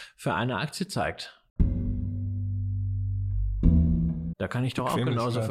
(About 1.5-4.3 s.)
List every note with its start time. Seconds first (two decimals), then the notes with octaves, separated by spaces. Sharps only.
1.60 G1
3.63 D#2 E3